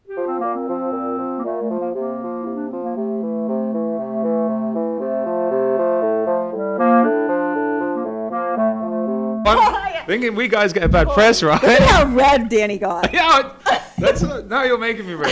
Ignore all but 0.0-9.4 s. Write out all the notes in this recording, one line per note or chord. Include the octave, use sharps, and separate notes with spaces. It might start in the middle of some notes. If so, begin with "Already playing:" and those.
G4
F3
C4
A#2 A#3
C4
F3
A#2
F3
A#3
A#2 A3
A3
F3
A#3
C3 A#3
F3
E4
C3
D4
F3 C4
A#3
C3 A3
E3
C3
E3
C3
E3
C3
E3
C3 A3
F3
C3
F3
A2
F3
A2 G3
F3 A#3
A2 D4
F3
A2
F3
A#3
A2 A3
F3 A#3
A2 A3
A3
F3
A3
C3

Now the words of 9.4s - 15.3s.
I'm thinking we guys get a bad press, right? Look at right? how red Danny got. yeah. That's now you're making me red.